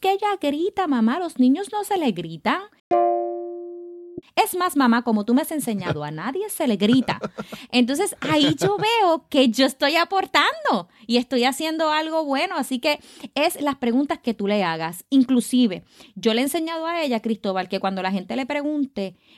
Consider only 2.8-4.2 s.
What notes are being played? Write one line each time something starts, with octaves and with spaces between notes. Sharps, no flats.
F4 D5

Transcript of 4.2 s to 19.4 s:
Es más, mamá, como tú me has enseñado, a nadie se le grita. Entonces ahí yo veo que yo estoy aportando y estoy haciendo algo bueno. Así que es las preguntas que tú le hagas. Inclusive, yo le he enseñado a ella, Cristóbal, que cuando la gente le pregunte